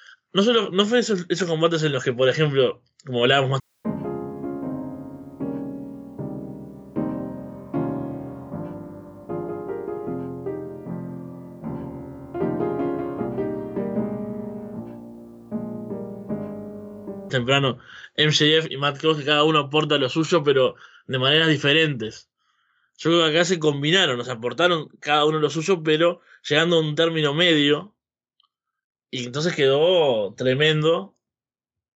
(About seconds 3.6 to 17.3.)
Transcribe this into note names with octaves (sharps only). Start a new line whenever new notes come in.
G1 F2 C#3 F3 G#3 C4
F4 G#4
C#4 F4
G1 F2 C#3 F3 C4 D#4
C#2 C3 D#3 G3 A#3 C#4
C#2 C3 D#3 G3
F1 D#2 D#3 G3 C4 D#4
F1 D#2 D#3 G3 C#4 F4
G#1 G2 F3
G#1 G2 F3 F4 G#4
F4 G#4
G4 A#4
F4 G#4
F1 F2 C3 F3 F4 G#4
D#4 G4
F1 F2 C3 F3
F1 D#2 C#3 F3
F4
F1 D#2 C#3 F3 D#4 G4
F4 G#4
C#4 F4
C#4 F4
C2 A#2 G3 F4 G#4
D#4 G4
G3 A#3
C2 A#2 G3 G#3
A#1 A#2 F3
A#1 A#2 F3 G#3
G3 A#3
G#1 G2 G3 G#3
G3